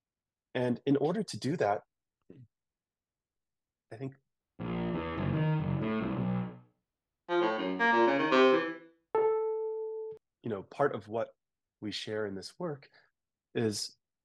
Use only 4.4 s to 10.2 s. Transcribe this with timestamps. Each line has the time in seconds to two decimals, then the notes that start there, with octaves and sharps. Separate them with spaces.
4.60 A#1
4.93 E2
5.17 F#1
5.33 D#3
5.60 F#1
5.82 A2
6.01 C2
6.17 B1
7.29 F3
7.41 A2
7.58 F#2
7.80 A#3
7.93 A#2
8.07 C#3
8.19 D#3
8.31 C3
8.52 E3
9.15 A4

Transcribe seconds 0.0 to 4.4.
And in order to do that, I think,